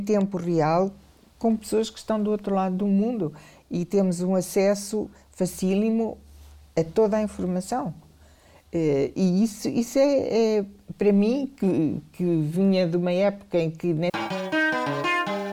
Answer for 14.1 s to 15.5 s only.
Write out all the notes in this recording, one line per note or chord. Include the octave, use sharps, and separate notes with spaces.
G#2
F#3
D#4
B3
C#3
F4
G3